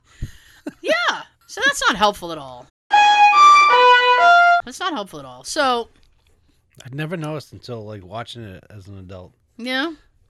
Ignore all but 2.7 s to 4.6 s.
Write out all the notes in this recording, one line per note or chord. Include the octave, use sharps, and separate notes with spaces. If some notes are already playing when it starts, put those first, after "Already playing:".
G#5
D6
B4
F5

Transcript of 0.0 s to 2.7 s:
Yeah. So that's not helpful at all.